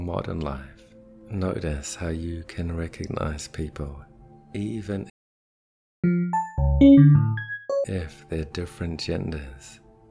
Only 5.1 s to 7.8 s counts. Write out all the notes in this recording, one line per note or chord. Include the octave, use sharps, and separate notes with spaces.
F3
A5
C#2
C#4
D3
A2
G#6
C#5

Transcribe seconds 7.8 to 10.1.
if they're different genders,